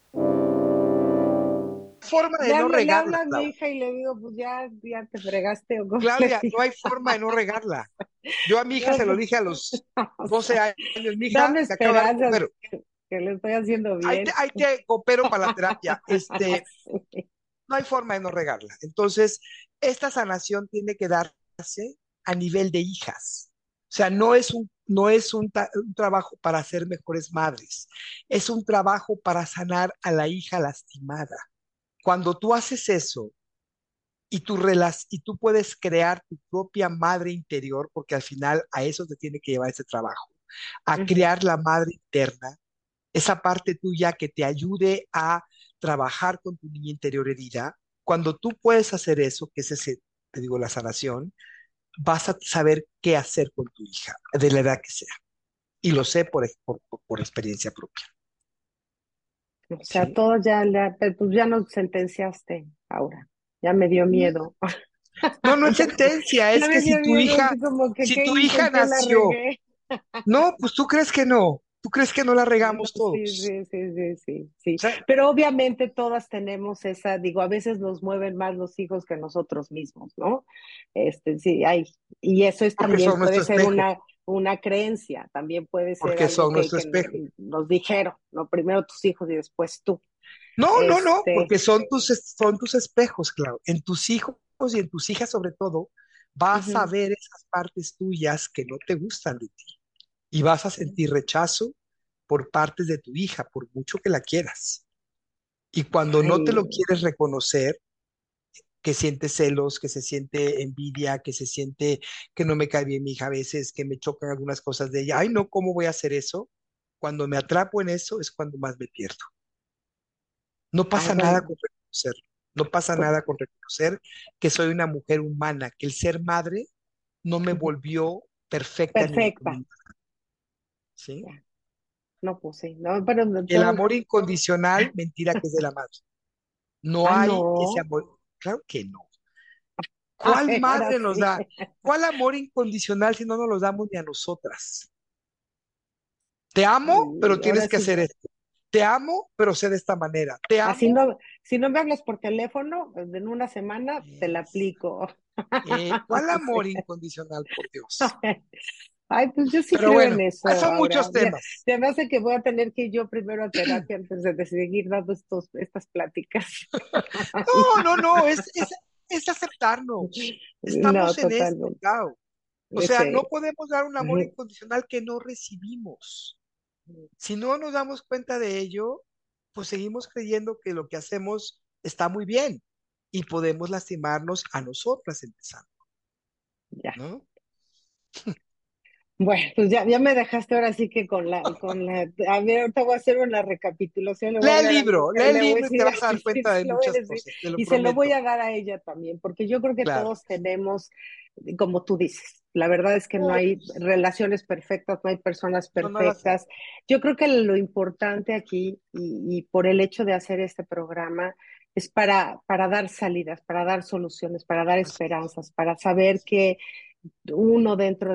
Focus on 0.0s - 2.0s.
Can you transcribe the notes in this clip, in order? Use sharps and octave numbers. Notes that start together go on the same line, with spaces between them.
G2 C#3 C4 E4 G4 D5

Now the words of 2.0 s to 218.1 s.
forma de no regarla. Le a mi hija y le digo, pues ya, ya te fregaste. ¿o Claudia, no hay forma de no regarla. Yo a mi hija se lo dije a los 12 años. Mi hija Dame esperanza que, que, le estoy haciendo bien. Ahí te, ahí te coopero para la terapia. Este, no hay forma de no regarla. Entonces, esta sanación tiene que darse a nivel de hijas sea, no es un, no es un, trabajo para ser mejores madres, es un trabajo para sanar a la hija lastimada. Cuando tú haces eso y tú, y tú puedes crear tu propia madre interior, porque al final a eso te tiene que llevar ese trabajo, a crear la madre interna, esa parte tuya que te ayude a trabajar con tu niña interior herida. Cuando tú puedes hacer eso, que es ese, te digo, la sanación, vas a saber qué hacer con tu hija, de la edad que sea. Y lo sé por, por, experiencia propia. O sea, todo ya, pues ya nos sentenciaste ahora. Ya me dio miedo. No, no es sentencia, es que si tu hija, si tu hija nació. No, pues tú crees que no. ¿Tú crees que no la regamos todos? Sí, sí, sí, sí, sí. Pero obviamente todas tenemos esa, digo, a veces nos mueven más los hijos que nosotros mismos, ¿no? Este, sí, hay, y eso es también puede ser una, una creencia, también puede ser Porque son nuestro espejo. nos dijeron, ¿no? Primero tus hijos y después tú. No, no, no, este, porque son tus, son tus espejos, claro. En tus hijos y en tus hijas sobre todo, vas a ver esas partes tuyas que no te gustan de ti y vas a sentir rechazo por partes de tu hija, por mucho que la quieras. Y cuando no te lo quieres reconocer, que siente celos, que se siente envidia, que se siente que no me cae bien mi hija a veces, que me chocan algunas cosas de ella. Ay, no, ¿cómo voy a hacer eso? Cuando me atrapo en eso es cuando más me pierdo. No ay, pasa nada con reconocerlo. No pasa nada con reconocer que soy una mujer humana, que el ser madre no me volvió perfecta perfecta. ¿Sí? Ya, no, no, pero El amor incondicional, mentira que es de la madre. No ah, hay ese no, amor. Claro que no. ¿Cuál madre nos da? ¿Cuál amor incondicional si no nos los damos ni a nosotras? Te amo, pero tienes que sí. hacer esto. Te amo, pero sé de esta manera. Te Así amo. no, si no me hablas por teléfono, en una semana te la aplico. eh, ¿cuál amor incondicional, por Dios? Ay, pues yo sí Pero creo bueno, en ah, eso son ahora. muchos temas. ya me hace que voy a tener que ir yo primero a terapia antes de, seguir dando estos, estas pláticas. No, no, no, es, es, es aceptarnos. No, Estamos en esto, totalmente. Clau. O sea, no podemos dar un amor incondicional que no recibimos. Si no nos damos cuenta de ello, pues seguimos creyendo que lo que hacemos está muy bien y podemos lastimarnos a nosotras empezando, ya. ¿no? Bueno, pues ya, ya me dejaste ahora sí que con la, con la, a ver, ahorita voy a hacer una recapitulación, Lee el libro, lee el libro y te vas a dar cuenta de se lo voy a muchas decir, cosas, te lo y se lo voy a dar a ella también, porque yo creo que Claro. todos tenemos, como tú dices, la verdad es que no hay relaciones perfectas, no hay personas no, no perfectas. Yo creo que lo importante aquí, y, y por el hecho de hacer este programa, es para, para dar salidas, para dar soluciones, para dar esperanzas, para saber que uno dentro